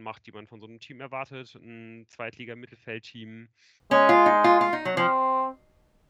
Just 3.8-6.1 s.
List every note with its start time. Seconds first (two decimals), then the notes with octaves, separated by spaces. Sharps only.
3.91 G#3 C#4
4.09 F4
4.26 D#4
4.44 F4
4.61 F4
4.73 D#4
4.85 F#3
4.97 F3 C4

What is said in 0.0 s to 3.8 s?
macht, die man von so einem Team erwartet. Ein Zweitliga-Mittelfeldteam,